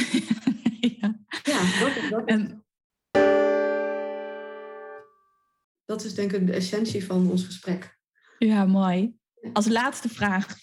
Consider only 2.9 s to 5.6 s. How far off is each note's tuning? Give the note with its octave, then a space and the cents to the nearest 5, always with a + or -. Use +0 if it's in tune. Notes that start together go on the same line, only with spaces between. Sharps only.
A3 -40 D4 -20 G4 +0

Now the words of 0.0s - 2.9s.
ja, ja dat, dat, en,